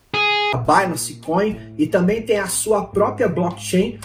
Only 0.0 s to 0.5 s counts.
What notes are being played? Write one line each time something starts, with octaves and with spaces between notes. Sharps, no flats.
G#4